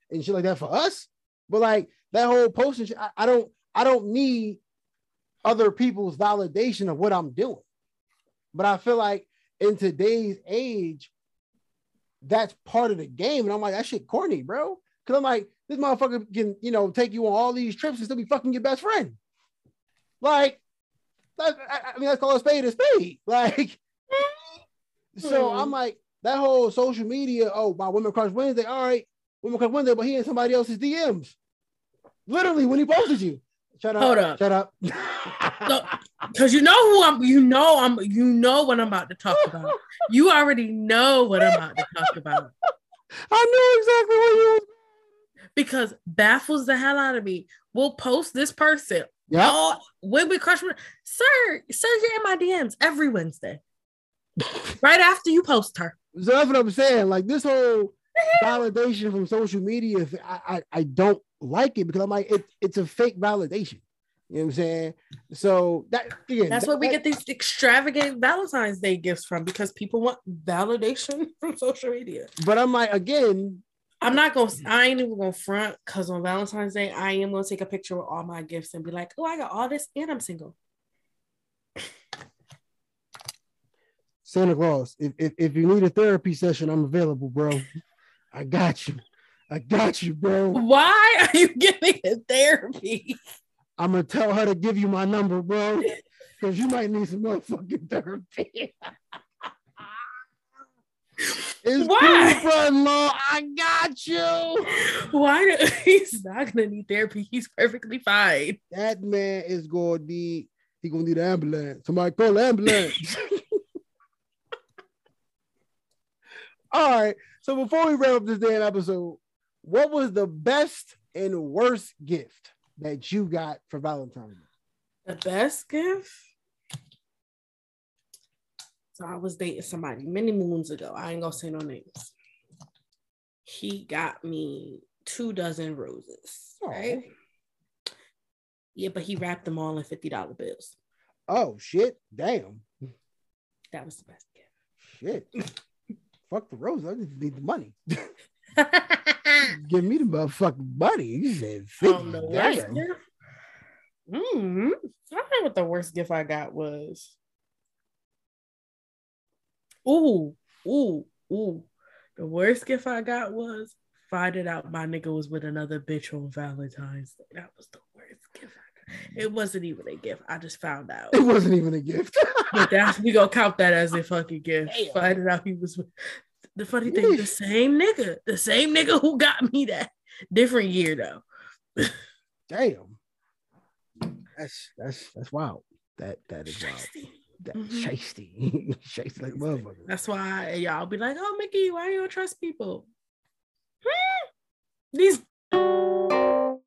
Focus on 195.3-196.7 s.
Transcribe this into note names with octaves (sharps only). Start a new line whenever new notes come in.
G3 F#4
C4 A#4 C5 D5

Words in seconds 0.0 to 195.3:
and shit like that for us, but like that whole posting, shit, I, I don't I don't need other people's validation of what I'm doing. But I feel like in today's age, that's part of the game. And I'm like, that shit corny, bro. Cause I'm like, this motherfucker can, you know, take you on all these trips and still be fucking your best friend. Like, I, I mean, that's called a spade a spade. Like, so Hmm. I'm like, that whole social media, oh, my Women Crush Wednesday, all right, Women Crush Wednesday, but he in somebody else's DMs. Literally, when he posted you. Shut up. Hold up. Shut up. So- Cause you know who I'm you know I'm you know what I'm about to talk about. You already know what I'm about to talk about. I knew exactly what you. Because baffles the hell out of me. We'll post this person. Yeah. Oh, when we crush sir, sir, you're in my DMs every Wednesday. right after you post her. So that's what I'm saying. Like this whole validation from social media, I, I, I don't like it because I'm like, it, it's a fake validation. You know what I'm saying? So that again, That's that- where we that- get these extravagant Valentine's Day gifts from because people want validation from social media. But I'm like, again, I'm not gonna. I ain't even gonna front because on Valentine's Day I am gonna take a picture with all my gifts and be like, "Oh, I got all this and I'm single." Santa Claus, if, if, if you need a therapy session, I'm available, bro. I got you. I got you, bro. Why are you giving it therapy? I'm gonna tell her to give you my number, bro, because you might need some motherfucking therapy. it's Why? brother-in-law. I got you. Why? do- He's not gonna need therapy. He's perfectly fine. That man is gonna need. He gonna need an ambulance. Somebody call ambulance. All right. So before we wrap up this damn episode, what was the best and worst gift that you got for Valentine's Day? The best gift. So I was dating somebody many moons ago. I ain't gonna say no names. He got me two dozen roses, Aw. right? Yeah, but he wrapped them all in fifty dollar bills. Oh shit! Damn. That was the best gift. shit. Fuck the rose. I just need the money. Give me the motherfucking money. You said Um, the 50. worst Damn. gift. Mm, I don't know what the worst gift I got was. Ooh, ooh, ooh. The worst gift I got was finding out my nigga was with another bitch on Valentine's Day. That was the worst gift I got. It wasn't even a gift. I just found out. It wasn't even a gift. But that's we gonna count that as a fucking gift. Damn. Finding out he was the funny thing, the same nigga, the same nigga who got me that different year though. Damn. That's that's that's wild. That that is wild. That Mhm. shiesty. shiesty like motherfucker. That's why y'all be like, oh Mickey, why you don't trust people? These